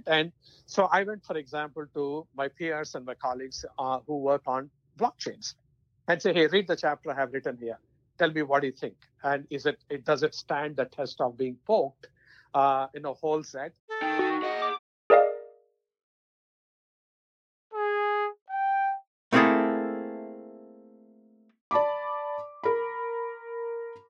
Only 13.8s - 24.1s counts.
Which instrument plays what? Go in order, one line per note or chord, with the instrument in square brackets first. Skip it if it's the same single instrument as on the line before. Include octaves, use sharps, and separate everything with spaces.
[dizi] A4
[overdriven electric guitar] D#4 G5
[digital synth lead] F#4
[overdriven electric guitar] G#4 F#5 [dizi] D#5
[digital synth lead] D6
[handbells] G#4 A#4 D5 D#5 F5
[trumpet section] G#4
G5
[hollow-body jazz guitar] A3 A#3 C4 E4 G#4 A4
[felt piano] D5 A5 B5 D6
A#4 B5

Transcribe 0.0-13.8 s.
And so I went, for example, to my peers and my colleagues uh, who work on blockchains and say, hey, read the chapter I have written here tell me what you think? And is it, it does it stand the test of being poked uh, in a whole set?